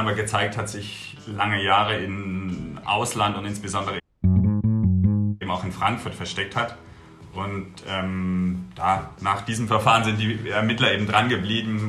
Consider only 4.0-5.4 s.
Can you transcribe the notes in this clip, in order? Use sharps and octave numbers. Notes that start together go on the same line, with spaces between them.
F#2
A2
G#2
A2
F#2
G#2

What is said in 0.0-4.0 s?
aber gezeigt hat, sich lange Jahre im Ausland und insbesondere